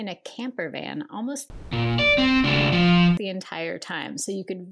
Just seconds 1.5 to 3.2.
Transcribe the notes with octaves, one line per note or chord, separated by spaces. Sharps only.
A#2
D5
C4
C#2 D4
F3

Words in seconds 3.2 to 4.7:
the entire time. So you could